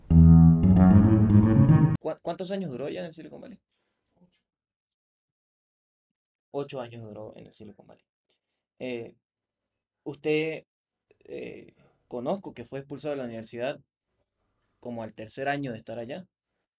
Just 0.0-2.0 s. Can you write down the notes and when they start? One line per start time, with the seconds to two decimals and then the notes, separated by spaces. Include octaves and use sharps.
0.10 E2
0.63 F#2
0.76 F#2
0.90 G#2
1.04 A2
1.30 G#2
1.43 A2
1.56 C#3
1.69 D#3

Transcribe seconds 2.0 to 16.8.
¿Cuá- ¿Cuántos años duró ya en el Silicon Valley? Ocho años duró en el Silicon Valley. Eh, usted, eh, conozco que fue expulsado de la universidad como al tercer año de estar allá,